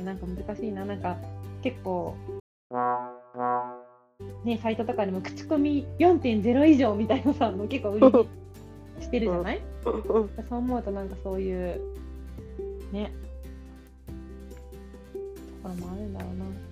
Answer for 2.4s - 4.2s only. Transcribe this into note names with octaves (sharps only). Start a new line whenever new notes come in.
B2
B2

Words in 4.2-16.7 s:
ねサイトとかでも口コミ4.0以上みたいなさの結構売りに してるじゃない、うん。そう思うとなんかそういうねところもあるんだろうな。